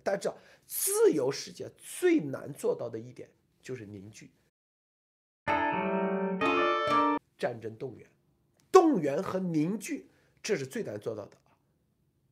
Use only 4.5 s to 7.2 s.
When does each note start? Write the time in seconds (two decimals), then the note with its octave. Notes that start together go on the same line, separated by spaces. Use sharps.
5.48 D4 E4 G#4 A4 A#5
5.72 F#3 G3 A3
6.41 C#4 F4 A4 D#5
6.57 D5 D6
6.87 A#3 D4 D5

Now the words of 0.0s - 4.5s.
大家知道，自由世界最难做到的一点就是凝聚，